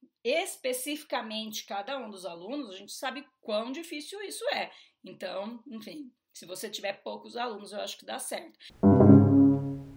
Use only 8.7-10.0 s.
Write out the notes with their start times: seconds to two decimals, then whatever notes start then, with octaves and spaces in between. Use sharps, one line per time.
8.83 G2
8.92 C3
9.00 G#2
9.09 C#3